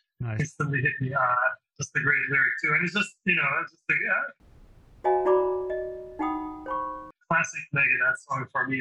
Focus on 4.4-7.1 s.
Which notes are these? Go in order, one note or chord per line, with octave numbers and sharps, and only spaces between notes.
F#4 C5 D#5 F5 G#5 A#5
E4 F#4 D5 A#5 B5 D6
D#5
D#4 E4 F#5 G5 B5 D#6
C5 B5 C#6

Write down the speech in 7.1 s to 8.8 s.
classic Megadeth song for me.